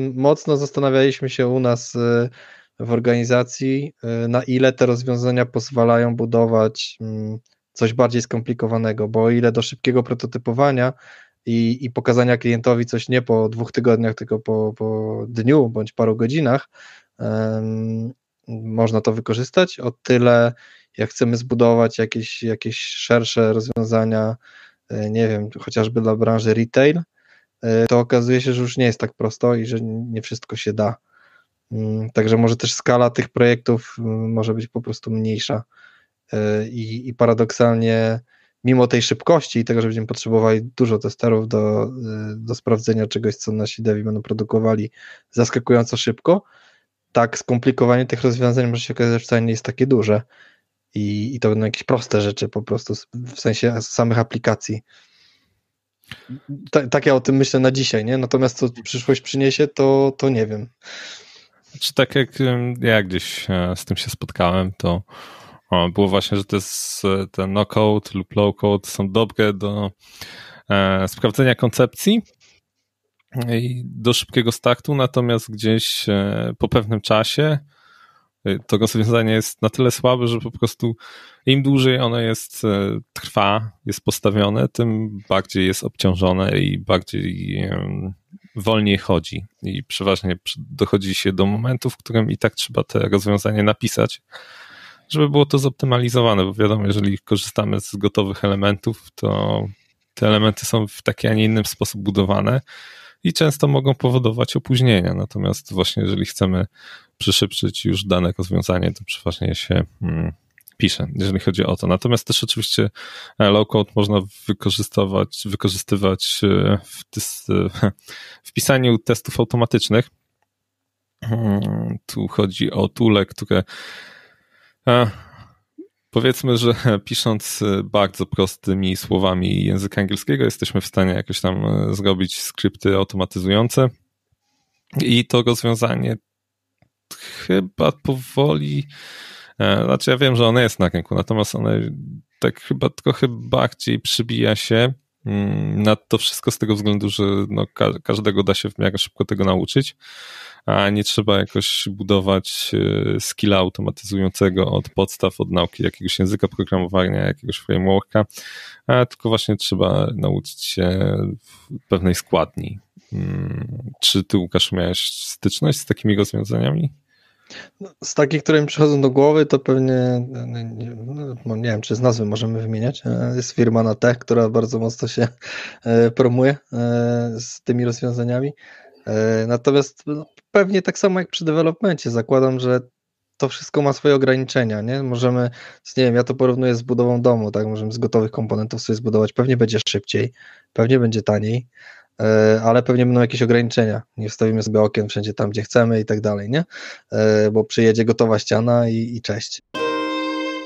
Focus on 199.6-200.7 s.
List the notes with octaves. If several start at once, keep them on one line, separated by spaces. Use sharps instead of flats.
D#4 G4 A#4 C5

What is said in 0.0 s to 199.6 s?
mocno zastanawialiśmy się u nas y, w organizacji, y, na ile te rozwiązania pozwalają budować coś bardziej skomplikowanego, bo o ile do szybkiego prototypowania i, i pokazania klientowi coś nie po dwóch tygodniach, tylko po, po dniu bądź paru godzinach, można to wykorzystać, o tyle jak chcemy zbudować jakieś, jakieś szersze rozwiązania, nie wiem, chociażby dla branży retail, e, to okazuje się, że już nie jest tak prosto i że nie wszystko się da. Mm, także może też skala tych projektów mm, może być po prostu mniejsza e, i, i paradoksalnie mimo tej szybkości i tego, że będziemy potrzebowali dużo testerów do, do sprawdzenia czegoś, co nasi devi będą produkowali zaskakująco szybko, tak skomplikowanie tych rozwiązań może się okazać, że wcale nie jest takie duże i, i to będą jakieś proste rzeczy po prostu, w sensie samych aplikacji. Tak, tak ja o tym myślę na dzisiaj, nie? Natomiast co przyszłość przyniesie, to, to nie wiem. Czy tak jak ja gdzieś e, z tym się spotkałem, to było właśnie, że te, te no-code lub low-code są dobre do e, sprawdzenia koncepcji i do szybkiego startu, natomiast gdzieś e, po pewnym czasie to rozwiązanie jest na tyle słabe, że po prostu im dłużej ono jest, e, trwa, jest postawione, tym bardziej jest obciążone i bardziej wolniej chodzi. I przeważnie dochodzi się do momentu, w którym i tak trzeba te rozwiązanie napisać, żeby było to zoptymalizowane, bo wiadomo, jeżeli korzystamy z gotowych elementów, to te elementy są w taki, a nie inny sposób budowane i często mogą powodować opóźnienia. Natomiast właśnie jeżeli chcemy przyszybszyć już dane rozwiązanie, to przeważnie się hmm, pisze, jeżeli chodzi o to. Natomiast też oczywiście e, low-code można wykorzystywać, wykorzystywać e, w, e, w pisaniu testów automatycznych. Hmm, tu chodzi o tule, które powiedzmy, że pisząc bardzo prostymi słowami języka angielskiego, jesteśmy w stanie jakoś tam zrobić skrypty automatyzujące. I to rozwiązanie chyba powoli, e, znaczy ja wiem, że ona jest na rynku, natomiast ona tak chyba trochę bardziej przybija się na to wszystko z tego względu, że no, każdego da się w miarę szybko tego nauczyć, a nie trzeba jakoś budować e, skilla automatyzującego od podstaw, od nauki jakiegoś języka programowania, jakiegoś frameworka, a tylko właśnie trzeba nauczyć się pewnej składni. Mm, czy ty, Łukasz, miałeś styczność z takimi rozwiązaniami? No, z takich, które mi przychodzą do głowy, to pewnie, nie, no, nie wiem, czy z nazwy możemy wymieniać. E, jest firma na tech, która bardzo mocno się e, promuje e, z tymi rozwiązaniami. Natomiast no, pewnie tak samo jak przy developmencie, zakładam, że to wszystko ma swoje ograniczenia, nie? Możemy, nie wiem, ja to porównuję z budową domu, tak? Możemy z gotowych komponentów sobie zbudować, pewnie będzie szybciej, pewnie będzie taniej, ale pewnie będą jakieś ograniczenia. Nie wstawimy sobie okien wszędzie tam, gdzie chcemy i tak dalej, nie? E, bo przyjedzie gotowa ściana i, i cześć.